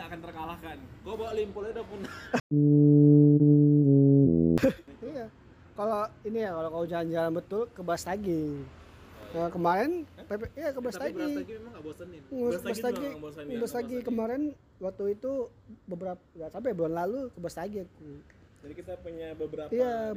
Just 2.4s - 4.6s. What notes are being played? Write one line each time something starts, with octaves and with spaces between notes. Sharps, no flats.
D3
D3
C#3
E2